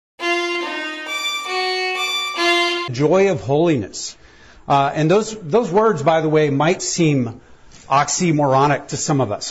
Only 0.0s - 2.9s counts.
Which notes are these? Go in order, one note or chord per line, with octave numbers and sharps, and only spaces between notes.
F4
D#4
D6
F#4
D6
F4